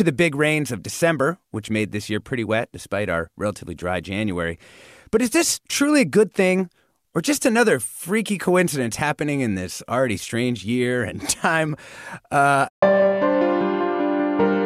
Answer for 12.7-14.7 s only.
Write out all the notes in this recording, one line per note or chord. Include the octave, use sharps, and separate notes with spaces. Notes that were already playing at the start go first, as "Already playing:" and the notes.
G3 D5
G3
D4 C5
F4
G3
F4
D4
D4
G3 A#4